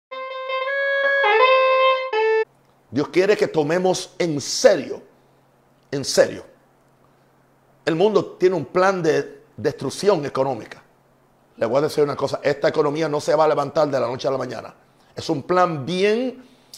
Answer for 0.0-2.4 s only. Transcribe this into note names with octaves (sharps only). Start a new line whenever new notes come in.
C5
C5
C5
C5
C#5
C#5
G#4
A4
C5
A4